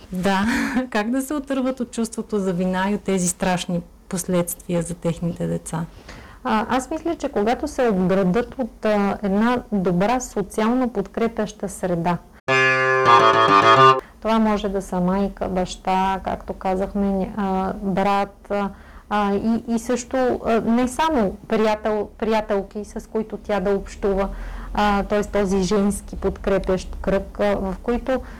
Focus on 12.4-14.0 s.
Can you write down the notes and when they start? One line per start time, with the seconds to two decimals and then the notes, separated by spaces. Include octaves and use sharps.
12.48 C3
13.05 A#2
13.19 A2
13.33 A2
13.48 G2
13.62 A2
13.76 C3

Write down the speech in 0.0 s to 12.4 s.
да, как да се отърват от чувството за вина и от тези страшни последствия за техните деца? А, аз мисля, че когато се отградат от а, една добра социално подкрепяща среда,